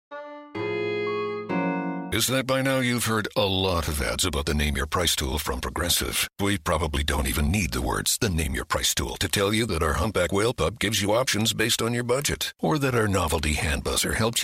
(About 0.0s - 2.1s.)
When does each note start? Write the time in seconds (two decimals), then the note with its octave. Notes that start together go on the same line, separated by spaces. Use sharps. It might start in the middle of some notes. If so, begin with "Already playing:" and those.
0.11 D4
0.55 A2 F3 G#4
1.07 C#6
1.49 F3 F#3 A#3 C#4 E4 B4 C5